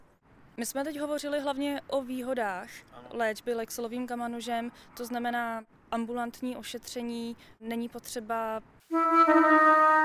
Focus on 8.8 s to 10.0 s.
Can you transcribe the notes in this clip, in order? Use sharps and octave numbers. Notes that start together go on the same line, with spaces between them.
E4
E4
D#4
E4
D#4